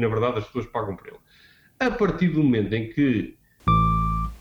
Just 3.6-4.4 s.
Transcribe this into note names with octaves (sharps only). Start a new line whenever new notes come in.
A1 D6